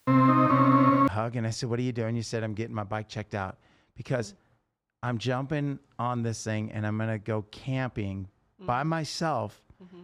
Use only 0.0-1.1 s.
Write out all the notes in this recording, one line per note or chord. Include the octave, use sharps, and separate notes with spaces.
C3 C4
D#4
C3 C#4
C#4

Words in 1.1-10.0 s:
hug, and I said, "What are you doing?" You said, "I'm getting my bike checked out because I'm jumping on this thing, and I'm gonna go camping by myself."